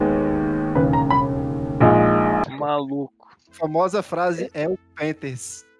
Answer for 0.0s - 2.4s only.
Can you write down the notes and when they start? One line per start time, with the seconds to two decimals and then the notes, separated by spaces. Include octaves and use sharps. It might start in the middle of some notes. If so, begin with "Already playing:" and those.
Already playing: D#2 D#3 G#3 B3
0.75 E1 D#2 C#3 B4
0.93 A#5
1.10 B5
1.80 A#1 A#2 G#3 D#4